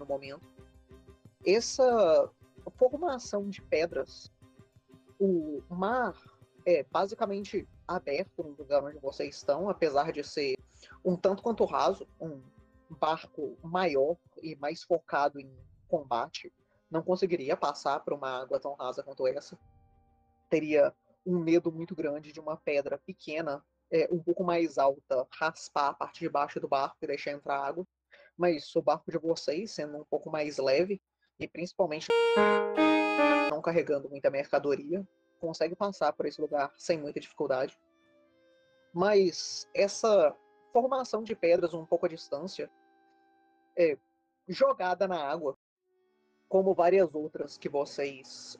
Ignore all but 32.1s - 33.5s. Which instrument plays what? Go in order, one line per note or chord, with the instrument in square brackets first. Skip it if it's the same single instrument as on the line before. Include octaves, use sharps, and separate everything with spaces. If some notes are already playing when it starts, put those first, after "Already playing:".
Already playing: [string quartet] A#4
[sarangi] G#3
[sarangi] D#4 [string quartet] G#4
[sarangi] D4